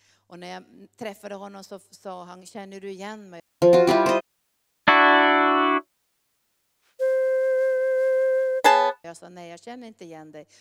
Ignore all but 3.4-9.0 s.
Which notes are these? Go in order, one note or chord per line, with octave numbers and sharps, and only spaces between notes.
F3
F4 F#4
G3 E4 F4 G4
C5 D#5
D4 E4 F#4
C5
B3 G#4 C#5 A5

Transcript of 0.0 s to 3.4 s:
Och när jag träffade honom så sa han, känner du igen mig?